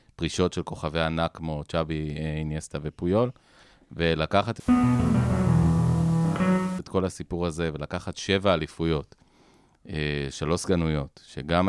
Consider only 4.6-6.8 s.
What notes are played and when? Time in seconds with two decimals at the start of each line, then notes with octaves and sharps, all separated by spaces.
4.68 E2 B3
4.83 B2
4.99 E2 A3
5.14 B2 G3
5.30 E2 F#3
5.46 B2 E3
5.62 E2
5.77 B2
5.94 G2
6.24 G2
6.40 F#3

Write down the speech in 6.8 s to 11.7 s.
את כל הסיפור הזה ולקחת שבע אליפויות. אה, שלוש סגנויות, שגם